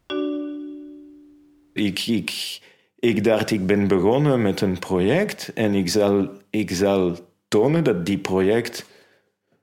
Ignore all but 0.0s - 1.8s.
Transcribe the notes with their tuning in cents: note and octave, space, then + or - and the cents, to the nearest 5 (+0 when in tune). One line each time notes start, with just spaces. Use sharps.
D4 +0 F#4 +0 D5 -20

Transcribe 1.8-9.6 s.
Ik, ik, ik dacht, ik ben begonnen met een project en ik zal, ik zal tonen dat die project